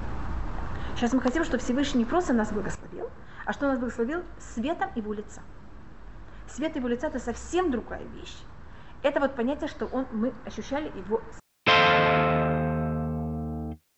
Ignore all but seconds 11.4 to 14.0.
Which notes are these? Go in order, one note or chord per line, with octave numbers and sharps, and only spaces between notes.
D#2 A4 C5 D#5 F5 C6